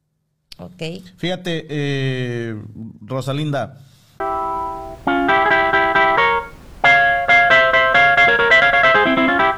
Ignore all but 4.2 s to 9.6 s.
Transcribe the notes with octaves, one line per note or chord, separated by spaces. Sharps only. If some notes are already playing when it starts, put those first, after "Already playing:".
Already playing: E4 G4
C#4 F4
E4 G4
G#4
E4 G4
E4 G4
E4 G4
A#4 C#5
C#5 F5
C#5 F5
C5 E5
C5 E5
C#5 F5
C#5 F5
A#4 C#5
A#4 C#5
C5 E5
C#5 F5
C#5 F5
C5 E5
G#4 C5
C4 E4
C4 E4
C#4 F4
E4 G4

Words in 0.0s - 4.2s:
Ok. Fíjate, eh, Rosalinda.